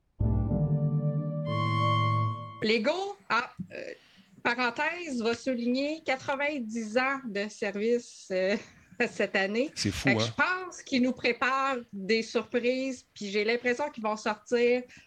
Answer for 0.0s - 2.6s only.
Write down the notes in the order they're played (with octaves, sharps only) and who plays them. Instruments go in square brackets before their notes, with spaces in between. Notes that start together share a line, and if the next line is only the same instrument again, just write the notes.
[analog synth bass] B1 [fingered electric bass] G#2 A3 [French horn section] E3 G3 D4
[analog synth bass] D3 [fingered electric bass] D#3 G3 A#3 [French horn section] D5
[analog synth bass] A2 [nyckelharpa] C6 C#6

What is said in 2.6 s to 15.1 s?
Lego, ah, euh, parenthèse, va souligner 90 ans de service euh, cette année. C'est fou, hein? Je pense qu'ils nous préparent des surprises, puis j'ai l'impression qu'ils vont sortir